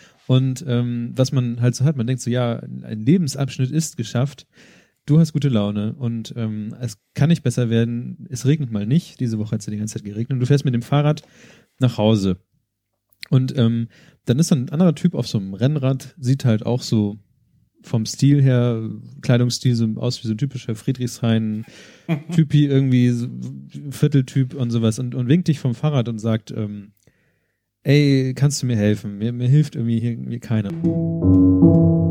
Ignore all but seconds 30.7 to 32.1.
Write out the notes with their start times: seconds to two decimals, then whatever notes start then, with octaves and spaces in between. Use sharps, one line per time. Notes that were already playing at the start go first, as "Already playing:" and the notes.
Already playing: E3
30.84 E3
31.22 F#2
31.62 E3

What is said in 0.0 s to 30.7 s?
Und ähm, was man halt so hat, man denkt so, ja, ein Lebensabschnitt ist geschafft. Du hast gute Laune und ähm, es kann nicht besser werden. Es regnet mal nicht. Diese Woche hat es ja die ganze Zeit geregnet. Und du fährst mit dem Fahrrad nach Hause. Und ähm, dann ist ein anderer Typ auf so einem Rennrad, sieht halt auch so vom Stil her, Kleidungsstil so aus wie so ein typischer Friedrichshain-Typi, irgendwie so Vierteltyp und sowas und, und winkt dich vom Fahrrad und sagt, ähm, ey, kannst du mir helfen? Mir, mir hilft irgendwie hier irgendwie keiner.